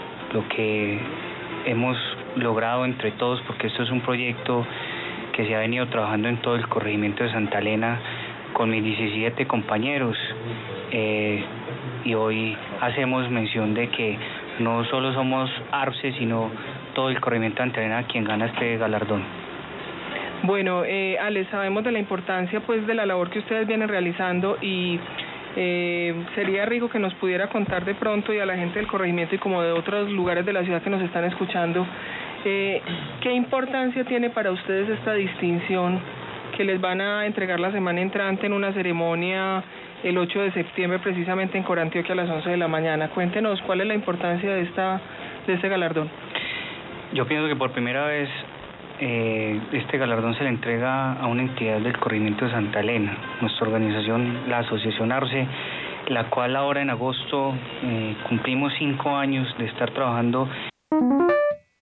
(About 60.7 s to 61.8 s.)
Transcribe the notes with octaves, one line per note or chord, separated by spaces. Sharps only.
D#4
B3
C#4
F4
D5